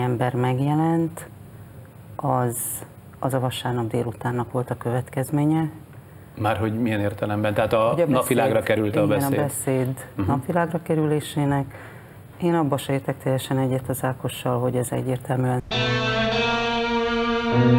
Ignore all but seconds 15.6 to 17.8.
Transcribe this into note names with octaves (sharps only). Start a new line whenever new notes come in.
B2 A3 B3
A#3
B2 B3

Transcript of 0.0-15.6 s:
ember megjelent, az, az a vasárnap délutánnak volt a következménye. Már hogy milyen értelemben? Tehát a, a beszéd, napvilágra került a beszéd? a beszéd uh-huh. napvilágra kerülésének. Én abba se értek teljesen egyet az Ákossal, hogy ez egyértelműen